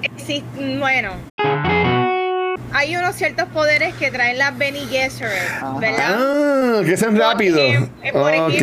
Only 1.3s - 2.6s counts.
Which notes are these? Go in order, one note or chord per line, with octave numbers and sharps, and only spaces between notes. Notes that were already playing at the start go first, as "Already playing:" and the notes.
D3 G#4
F2 F#4
G#4
B2 F#4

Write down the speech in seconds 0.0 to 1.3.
sí, bueno,